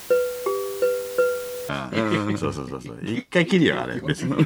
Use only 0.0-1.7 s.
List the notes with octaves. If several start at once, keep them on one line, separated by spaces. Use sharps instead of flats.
B4
G4
B4
B4